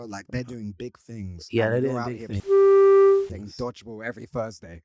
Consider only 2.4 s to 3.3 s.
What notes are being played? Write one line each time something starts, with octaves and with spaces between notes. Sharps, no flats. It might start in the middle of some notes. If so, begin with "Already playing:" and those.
G4